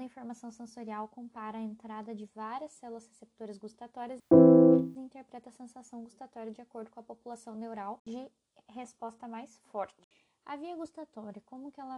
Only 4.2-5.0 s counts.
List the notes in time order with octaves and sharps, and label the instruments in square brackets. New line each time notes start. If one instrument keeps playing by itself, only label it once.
[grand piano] E3 C4 E4